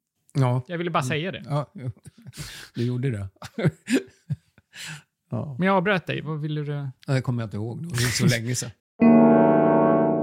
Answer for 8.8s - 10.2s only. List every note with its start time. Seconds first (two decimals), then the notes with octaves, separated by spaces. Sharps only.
9.01 G2 D#3 F#3 A3 A#3 C#4